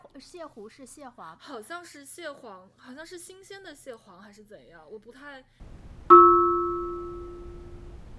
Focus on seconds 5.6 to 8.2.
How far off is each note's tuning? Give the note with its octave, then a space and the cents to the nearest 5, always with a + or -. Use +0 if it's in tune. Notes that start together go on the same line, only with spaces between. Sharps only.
F4 +0 C#6 +0 E6 -15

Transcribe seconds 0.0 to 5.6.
蟹糊是蟹黄，好像是蟹黄，好像是新鲜的蟹黄还是怎样？我不太